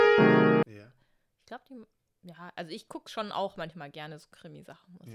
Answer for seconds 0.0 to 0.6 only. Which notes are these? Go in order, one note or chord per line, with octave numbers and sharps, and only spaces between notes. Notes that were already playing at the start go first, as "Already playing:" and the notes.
Already playing: G#4 A#4
C3 D#3 F#3 A3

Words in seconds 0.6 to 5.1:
Ah, ja. Ich glaube, die, ja, also ich gucke schon auch manchmal gerne so Krimi-Sachen, muss Ja.